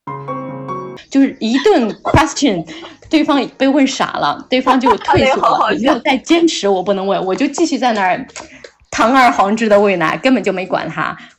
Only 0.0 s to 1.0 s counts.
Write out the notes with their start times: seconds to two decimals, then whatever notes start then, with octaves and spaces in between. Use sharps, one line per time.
0.07 C#3 C6
0.28 C4 C#6
0.49 C#3
0.68 F#3 C#6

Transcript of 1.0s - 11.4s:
就是一顿 question，对方被问傻了，对方就退缩了，没有再坚持我不能喂，我就继续在那儿堂而皇之的喂奶，根本就没管他。”